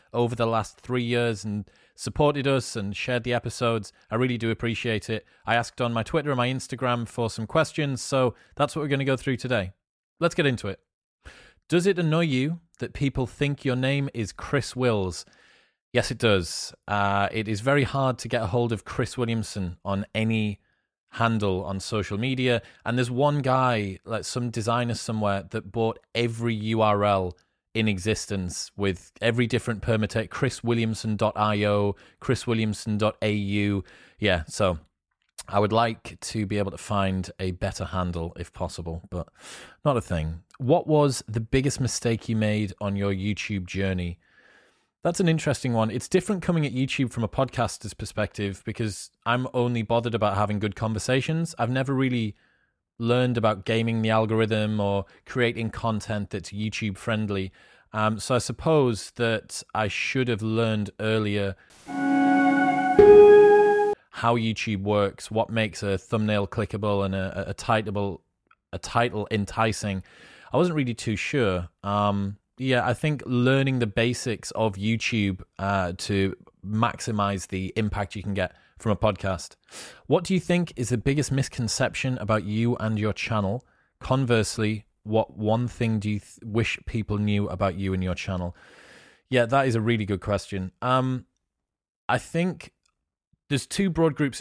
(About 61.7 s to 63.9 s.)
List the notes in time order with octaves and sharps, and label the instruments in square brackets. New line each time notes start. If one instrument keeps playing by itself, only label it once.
[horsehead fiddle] C#4 F#5
[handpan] G#4 [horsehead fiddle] G#5